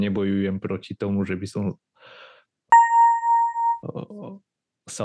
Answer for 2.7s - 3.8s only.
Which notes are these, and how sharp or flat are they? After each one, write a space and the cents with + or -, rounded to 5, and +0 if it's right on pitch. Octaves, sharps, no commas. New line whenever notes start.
A#5 -5